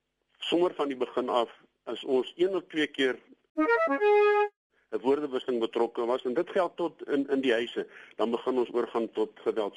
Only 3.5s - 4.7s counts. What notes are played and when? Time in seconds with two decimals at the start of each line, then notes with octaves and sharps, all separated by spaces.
3.57 D#4
3.67 A#4
3.78 E5
3.88 C#4
3.99 G#4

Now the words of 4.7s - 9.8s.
woordewisseling betrokke was en dit geld tot in in die huise, dan begin ons oorgaan tot geweld.